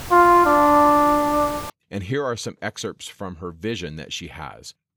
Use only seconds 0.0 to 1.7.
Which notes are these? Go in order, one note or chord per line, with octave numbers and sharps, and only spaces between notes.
F4
D4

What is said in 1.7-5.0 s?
And here are some excerpts from her vision that she has.